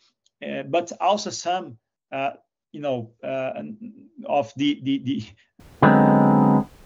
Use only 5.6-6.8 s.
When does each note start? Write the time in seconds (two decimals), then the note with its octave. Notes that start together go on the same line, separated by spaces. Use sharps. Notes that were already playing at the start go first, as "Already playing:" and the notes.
5.82 D3 F#3 G#3 B3 C4 D#4